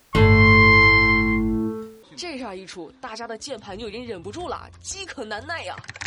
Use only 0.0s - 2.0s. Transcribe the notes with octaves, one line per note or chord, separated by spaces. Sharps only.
G1 A2 A3 C6